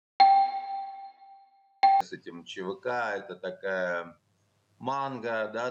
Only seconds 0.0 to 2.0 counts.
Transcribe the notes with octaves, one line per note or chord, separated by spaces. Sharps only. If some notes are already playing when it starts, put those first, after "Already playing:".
G5
G5